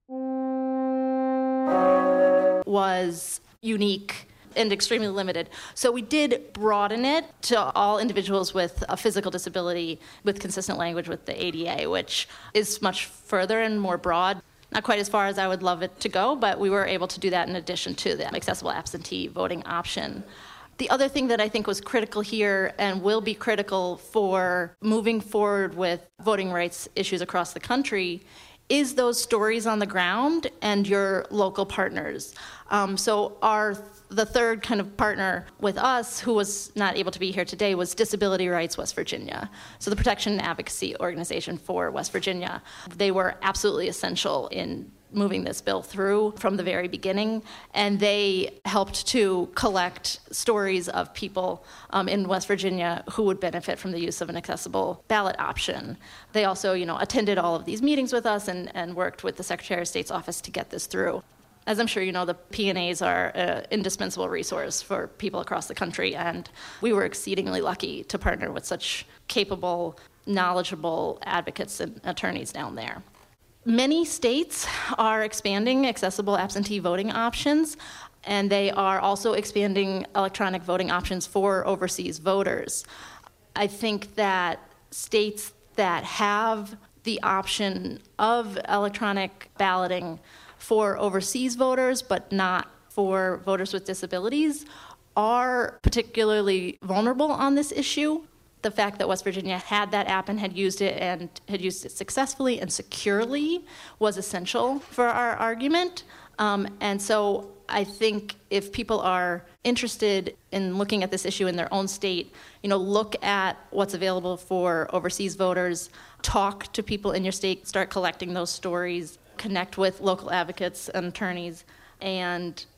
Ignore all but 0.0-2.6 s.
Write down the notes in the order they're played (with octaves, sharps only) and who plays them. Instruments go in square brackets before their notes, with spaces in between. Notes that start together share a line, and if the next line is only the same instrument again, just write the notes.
[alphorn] C4
[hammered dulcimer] F#3 D#4 [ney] C#5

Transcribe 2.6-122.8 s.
was unique and extremely limited. So we did broaden it to all individuals with a physical disability with consistent language with the ADA, which is much further and more broad. Not quite as far as I would love it to go, but we were able to do that in addition to the accessible absentee voting option. The other thing that I think was critical here and will be critical for moving forward with voting rights issues across the country is those stories on the ground and your local partners. Um, so our the third kind of partner with us, who was not able to be here today, was Disability Rights West Virginia. So the protection and advocacy organization for West Virginia. They were absolutely essential in moving this bill through from the very beginning, and they helped to collect stories of people um, in West Virginia who would benefit from the use of an accessible ballot option. They also, you know, attended all of these meetings with us and, and worked with the Secretary of State's office to get this through as I'm sure you know, the P&As are an indispensable resource for people across the country, and we were exceedingly lucky to partner with such capable, knowledgeable advocates and attorneys down there. Many states are expanding accessible absentee voting options, and they are also expanding electronic voting options for overseas voters. I think that states that have the option of electronic balloting for overseas voters, but not for voters with disabilities, are particularly vulnerable on this issue. The fact that West Virginia had that app and had used it and had used it successfully and securely was essential for our argument. Um, and so I think if people are interested in looking at this issue in their own state, you know, look at what's available for overseas voters, talk to people in your state, start collecting those stories, connect with local advocates and attorneys, and